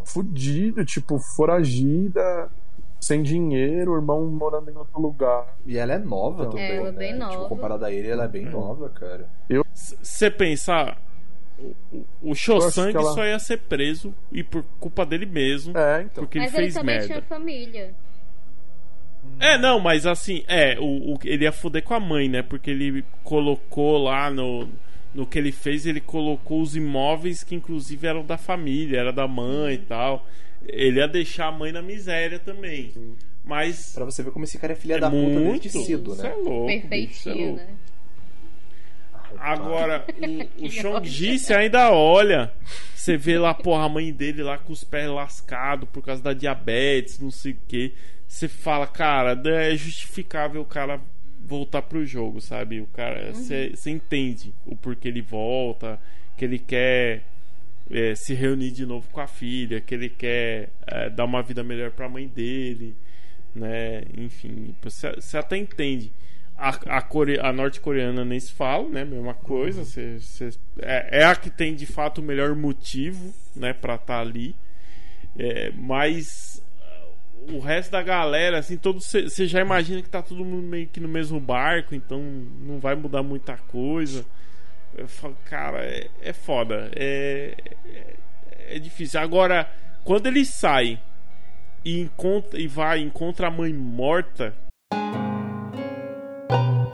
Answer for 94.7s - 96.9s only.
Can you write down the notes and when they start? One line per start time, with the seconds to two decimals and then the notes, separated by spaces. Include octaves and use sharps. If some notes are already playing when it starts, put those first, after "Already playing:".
94.92 G#3 D4 G#5
95.12 G#2 C3 A#3
95.73 C4 C#4
96.50 B2 G4 B4 A#5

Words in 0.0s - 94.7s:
fudido tipo foragida sem dinheiro, o irmão morando em outro lugar. E ela é nova Então. também, É, ela é né? bem nova. Tipo, comparada a ele, ela é bem nova, cara. você pensar, o- que ela- só ia ser preso e por culpa dele mesmo, É, então. porque ele Mas ele fez também merda. tinha família. É, não, mas assim, é, o, o- ele ia foder com a mãe, né? Porque ele colocou lá no, no que ele fez, ele colocou os imóveis que inclusive eram da família, era da mãe e tal. Ele ia deixar a mãe na miséria também. Mas. Pra você ver como esse cara é filha é da puta muito desde cedo, Isso é né? louco, é Perfeitinho, louco. né? Agora, o, o Chong-Ji, você ainda olha. Você vê lá, porra, a mãe dele lá com os pés lascados por causa da diabetes, não sei o que. Você fala, cara, é justificável o cara voltar pro jogo, sabe? O cara, você entende o porquê ele volta, que ele quer é, se reunir de novo com a filha, que ele quer é, dar uma vida melhor pra mãe dele, né? Enfim, você até entende. A, a, core, a norte-coreana nem se fala, né? Mesma coisa. Cê, cê, é, é a que tem de fato o melhor motivo, né? Pra estar tá ali. É, mas o resto da galera, assim, todos você já imagina que tá todo mundo meio que no mesmo barco, então não vai mudar muita coisa. Eu falo, cara, é, é foda. É, é, é difícil. Agora, quando ele sai e encontra e vai encontra a mãe morta